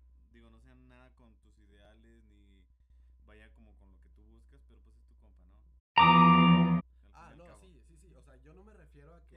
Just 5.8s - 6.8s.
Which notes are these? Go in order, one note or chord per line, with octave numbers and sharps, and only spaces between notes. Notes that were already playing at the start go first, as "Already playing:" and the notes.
E2 F3 A#5 D6 D#6